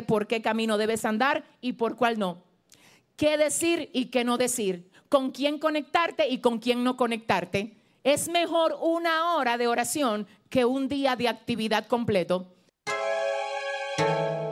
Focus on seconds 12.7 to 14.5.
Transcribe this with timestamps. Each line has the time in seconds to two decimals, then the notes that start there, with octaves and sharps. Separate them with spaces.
12.87 G#4 C5 C#5 E5 G5 G#5
13.98 D#3 E3 A3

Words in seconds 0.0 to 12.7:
por qué camino debes andar y por cuál no. Qué decir y qué no decir. Con quién conectarte y con quién no conectarte es mejor una hora de oración que un día de actividad completo,